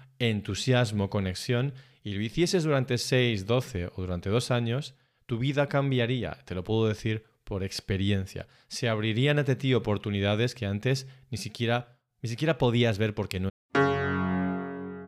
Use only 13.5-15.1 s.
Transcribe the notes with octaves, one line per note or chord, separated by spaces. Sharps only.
F#2 C#3